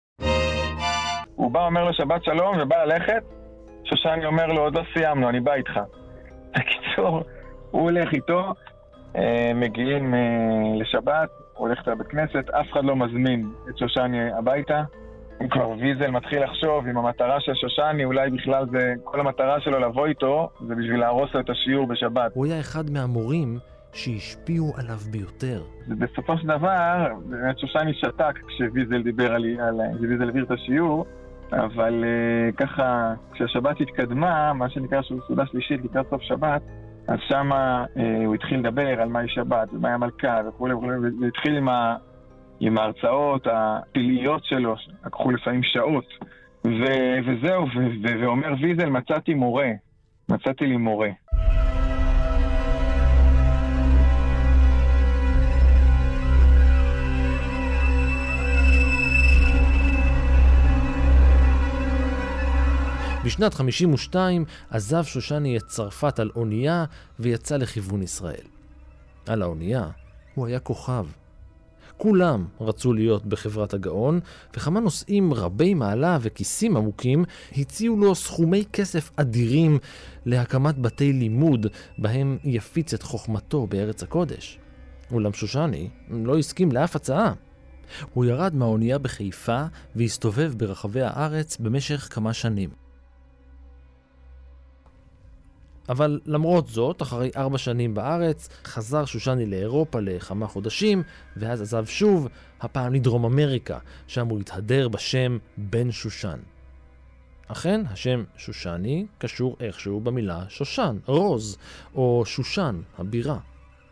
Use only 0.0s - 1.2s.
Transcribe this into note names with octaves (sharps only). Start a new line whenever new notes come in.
D#2 A2 C5 D#5 A#5
F5 A5 B5 D6 F#6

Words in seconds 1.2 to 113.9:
הוא בא, אומר לו שבת שלום ובא ללכת, שושני אומר לו, עוד לא סיימנו, אני בא איתך. בקיצור, הוא הולך איתו, אה, מגיעים אה, לשבת, הוא הולך לבית כנסת, אף אחד לא מזמין את שושני הביתה. כבר ויזל מתחיל לחשוב אם המטרה של שושני, אולי בכלל זה, כל המטרה שלו לבוא איתו, זה בשביל להרוס לו את השיעור בשבת. הוא היה אחד מהמורים שהשפיעו עליו ביותר. ובסופו של דבר, באמת שושני שתק כשוויזל דיבר על, כשוויזל העביר את השיעור, אבל uh, ככה, כשהשבת התקדמה, מה שנקרא סעודה שלישית לקראת סוף שבת, אז שם אה, הוא התחיל לדבר על מהי שבת ומהי המלכה וכולי וכולי, והתחיל עם, ה, עם ההרצאות הפלאיות שלו, לקחו לפעמים שעות, ו, וזהו, ו, ו, ואומר ויזל, מצאתי מורה, מצאתי לי מורה. בשנת 52 עזב שושני את צרפת על אונייה ויצא לכיוון ישראל. על האונייה הוא היה כוכב. כולם רצו להיות בחברת הגאון, וכמה נושאים רבי מעלה וכיסים עמוקים הציעו לו סכומי כסף אדירים להקמת בתי לימוד בהם יפיץ את חוכמתו בארץ הקודש. אולם שושני לא הסכים לאף הצעה. הוא ירד מהאונייה בחיפה והסתובב ברחבי הארץ במשך כמה שנים. אבל למרות זאת, אחרי ארבע שנים בארץ, חזר שושני לאירופה לכמה חודשים, ואז עזב שוב, הפעם לדרום אמריקה, שם הוא התהדר בשם בן שושן. אכן, השם שושני קשור איכשהו במילה שושן, רוז, או שושן, הבירה.